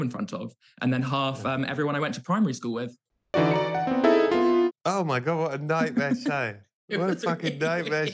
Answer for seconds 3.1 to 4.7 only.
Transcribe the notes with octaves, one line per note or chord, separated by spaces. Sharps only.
D3 E3 D#4 F#4 D5
D5 A#5 C#7
F#5
B3 C4
D#4 E4 G#4 A4 E5
B3 F4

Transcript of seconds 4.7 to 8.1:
Oh my god, what a nightmare show! What a fucking really nightmare weird.